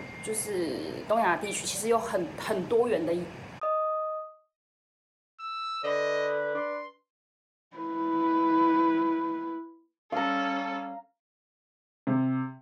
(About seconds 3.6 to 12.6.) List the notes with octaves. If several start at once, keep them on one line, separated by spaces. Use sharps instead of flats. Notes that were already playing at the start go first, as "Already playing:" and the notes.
D#5 D#6
E6
D3 B4 D#5
D4 C6
E4 B4
G3 C#4 A4 F5 A#5
C3